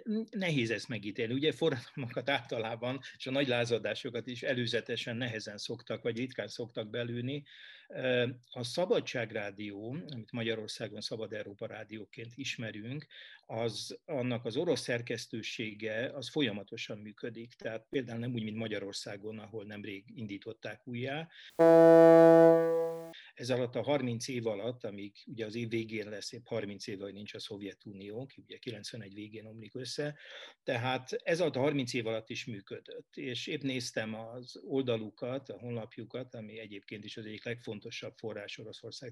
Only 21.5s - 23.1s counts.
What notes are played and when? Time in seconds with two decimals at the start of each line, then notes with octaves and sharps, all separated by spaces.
21.59 E3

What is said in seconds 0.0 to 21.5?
Nehéz ezt megítélni. Ugye forradalmakat általában, és a nagy lázadásokat is előzetesen nehezen szoktak, vagy ritkán szoktak belülni. A Szabadságrádió, amit Magyarországon Szabad Európa Rádióként ismerünk, az, annak az orosz szerkesztősége az folyamatosan működik. Tehát például nem úgy, mint Magyarországon, ahol nemrég indították újjá.